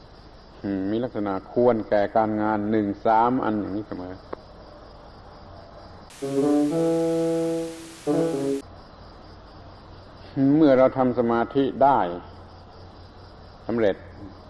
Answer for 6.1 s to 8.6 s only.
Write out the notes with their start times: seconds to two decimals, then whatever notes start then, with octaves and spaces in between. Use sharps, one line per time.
6.22 C#3
6.37 C#3
6.41 D3
6.71 E3
8.07 D3
8.13 E3
8.33 C#3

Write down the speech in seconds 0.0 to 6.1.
มีลักษณะควรแก่การงานหนึ่งสามอันอย่างนี้เสมอ